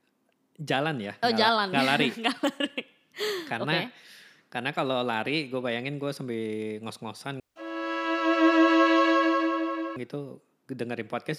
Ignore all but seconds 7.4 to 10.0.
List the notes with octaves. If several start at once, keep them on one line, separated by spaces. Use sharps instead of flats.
E4 C#5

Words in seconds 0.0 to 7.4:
jalan ya. Oh, la- jalan. nggak lari. Nggak lari. Karena Oke. karena kalau lari, gue bayangin gue sambil ngos-ngosan